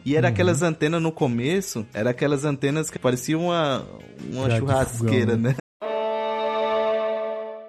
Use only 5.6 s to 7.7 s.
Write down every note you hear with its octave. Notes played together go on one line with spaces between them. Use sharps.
A3 D5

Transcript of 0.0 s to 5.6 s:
E era Uhum. aquelas antenas no começo, era aquelas antenas que pareciam uma, uma Já churrasqueira, fogão, né?